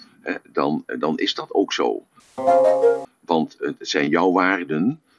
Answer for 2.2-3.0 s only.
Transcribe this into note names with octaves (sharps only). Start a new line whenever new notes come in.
C3
C#3 F5
D#5
A#4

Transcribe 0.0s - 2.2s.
hè, dan, dan is dat ook zo.